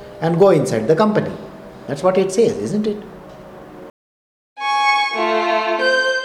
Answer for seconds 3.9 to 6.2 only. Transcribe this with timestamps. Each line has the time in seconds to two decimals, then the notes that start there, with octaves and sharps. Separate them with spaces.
4.59 G#5 C#6
5.14 A3 F4
5.82 C5 G6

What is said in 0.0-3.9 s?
and go inside the company. That's what it says, isn't it?